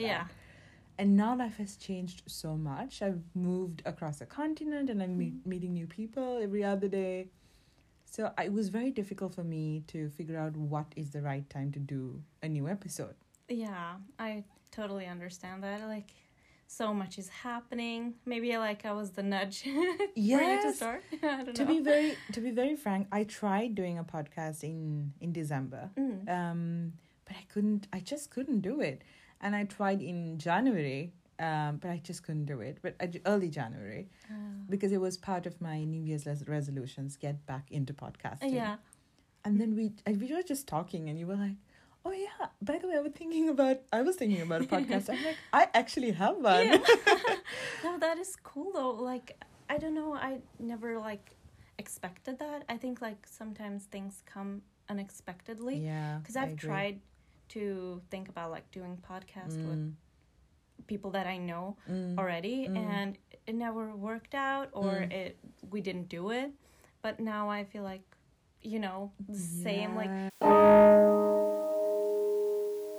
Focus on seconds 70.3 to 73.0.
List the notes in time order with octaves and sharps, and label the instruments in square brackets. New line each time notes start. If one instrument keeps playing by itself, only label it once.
[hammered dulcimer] G#3 D#4 A5